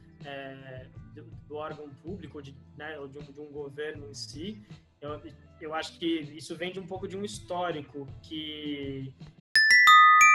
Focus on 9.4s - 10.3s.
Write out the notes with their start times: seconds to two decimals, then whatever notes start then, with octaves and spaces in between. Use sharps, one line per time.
9.55 A6
9.71 B6
9.87 D#6
10.21 D7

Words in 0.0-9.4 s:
é, do, do, órgão público, de, né, ou de um, de um governo em si. Eu, eu acho que isso vem de um pouco de um histórico que